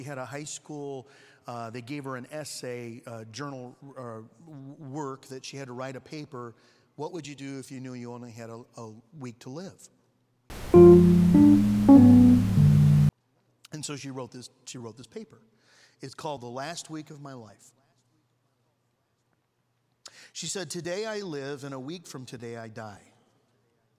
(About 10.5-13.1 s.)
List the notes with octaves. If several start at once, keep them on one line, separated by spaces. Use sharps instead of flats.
F#2 F3 G#3 F4
A2 G#3 D4
C#4
G#2 F#3 A3 B3
F#2 D3 G#3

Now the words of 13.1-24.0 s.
And so she wrote this, she wrote this paper. It's called The Last Week of My Life. She said, Today I live, and a week from today I die.